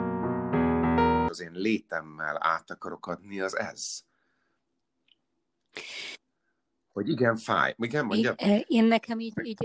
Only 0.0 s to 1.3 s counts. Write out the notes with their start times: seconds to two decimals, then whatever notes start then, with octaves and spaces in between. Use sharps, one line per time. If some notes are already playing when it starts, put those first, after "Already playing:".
Already playing: F#2 B2 A#3
0.23 B2
0.53 E2 G#4
0.83 E2
0.98 A#4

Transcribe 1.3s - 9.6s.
az én létemmel át akarok adni, az ez. Hogy igen, fáj. Igen, mondja? Én, eh, én nekem így, így